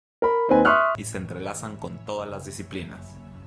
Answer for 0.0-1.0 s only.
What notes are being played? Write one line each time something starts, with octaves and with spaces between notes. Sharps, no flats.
A#4 B5
D#2 C4 D#4 B4 G#5
E5 C6 C#6 D#6 F6 F#6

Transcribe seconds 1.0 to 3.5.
y se entrelazan con todas las disciplinas.